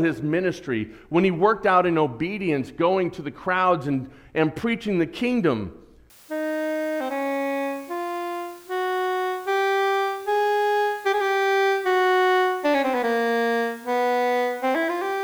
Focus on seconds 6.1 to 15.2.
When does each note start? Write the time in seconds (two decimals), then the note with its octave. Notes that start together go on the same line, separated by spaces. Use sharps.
6.31 D#4
7.01 C4
7.10 C#4
7.89 F4
8.68 F#4
9.47 G4
10.27 G#4
11.05 G4
11.14 G#4
11.21 G4
11.85 F#4
12.64 D4
12.74 C#4
12.84 C4
12.94 B3
13.03 A#3
13.84 B3
14.62 C4
14.75 E4
14.89 F4
15.02 G4